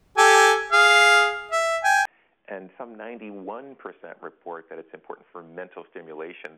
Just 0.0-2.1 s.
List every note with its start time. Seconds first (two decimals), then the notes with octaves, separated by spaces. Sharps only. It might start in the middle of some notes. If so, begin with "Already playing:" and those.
0.17 G4 A4 G#5
0.72 G#4 F5
1.52 E5
1.84 G5 G#5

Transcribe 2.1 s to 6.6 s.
and some 91% report that it's important for mental stimulation.